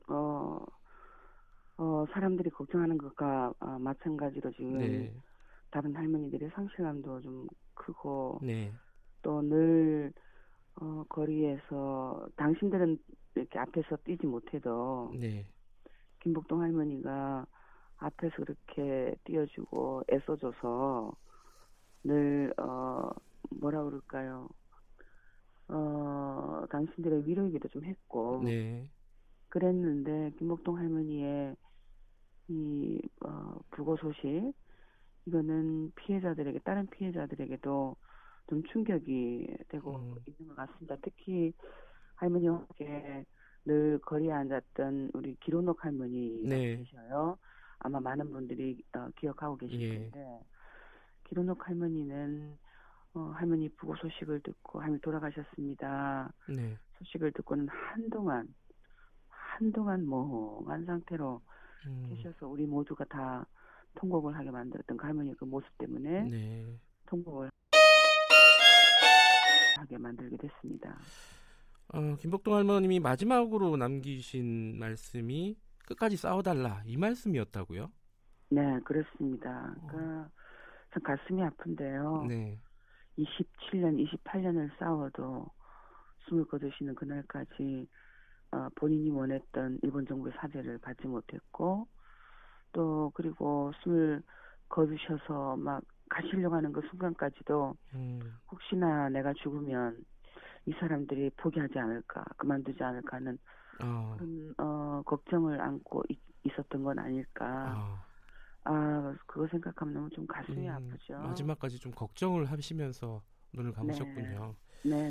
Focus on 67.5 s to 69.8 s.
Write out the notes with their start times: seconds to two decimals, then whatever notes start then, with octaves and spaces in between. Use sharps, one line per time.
67.73 D#5
68.30 D#5 F6
68.61 F5 G#6
68.99 F#5 A5
69.46 A#6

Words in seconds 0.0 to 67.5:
어, 어, 사람들이 걱정하는 것과 어, 마찬가지로 지금 네. 다른 할머니들의 상실감도 좀 크고 네. 또늘 어, 거리에서 당신들은 이렇게 앞에서 뛰지 못해도 네. 김복동 할머니가 앞에서 그렇게 뛰어주고 애써줘서 늘 어, 뭐라 그럴까요? 어, 당신들의 위로이기도 좀 했고 네. 그랬는데 김복동 할머니의 이 어, 부고 소식 이거는 피해자들에게 다른 피해자들에게도 좀 충격이 되고 음. 있는 것 같습니다. 특히 할머니와 함께 늘 거리에 앉았던 우리 기로녹 할머니 네. 계셔요. 아마 많은 분들이 어, 기억하고 계실 예. 텐데 기로녹 할머니는 어, 할머니 부고 소식을 듣고 할머니 돌아가셨습니다. 네. 소식을 듣고는 한동안 한동안 멍한 상태로 음, 계셔서 우리 모두가 다 통곡을 하게 만들었던 그 할머니의 그 모습 때문에 네. 통곡을